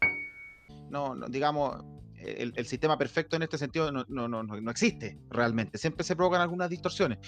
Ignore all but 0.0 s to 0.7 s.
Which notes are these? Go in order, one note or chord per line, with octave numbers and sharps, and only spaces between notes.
C#7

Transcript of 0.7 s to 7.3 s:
no, digamos, el, sistema perfecto en este sentido no, no, no, no, existe realmente. Siempre se provocan algunas distorsiones.